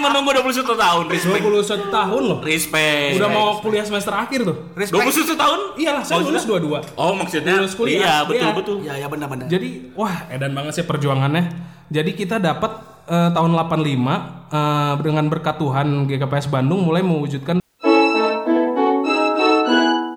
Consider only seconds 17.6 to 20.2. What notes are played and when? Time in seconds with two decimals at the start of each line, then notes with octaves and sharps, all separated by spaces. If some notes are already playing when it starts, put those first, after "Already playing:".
17.84 C#4 E4 A4 E6
18.15 A3 D#4 A4
18.45 B3 E4 A4
18.75 C#4 F#4 A4
19.05 D#4 G#4 E6
19.35 D#4 F#4 A4 E6
19.66 B3 E4 G#4 F#6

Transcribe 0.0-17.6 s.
menunggu 21 tahun. Respect. 21 tahun loh. Respect. Udah mau kuliah semester akhir tuh. Respect. 21 tahun? Iyalah, saya lulus dua-dua. Oh, maksudnya Lulus kuliah. Iya, betul Iya. betul. Ya, ya benar-benar. Jadi wah edan banget sih perjuangannya. Jadi kita dapat eh, tahun 85 eh, dengan berkat Tuhan GKPS Bandung mulai mewujudkan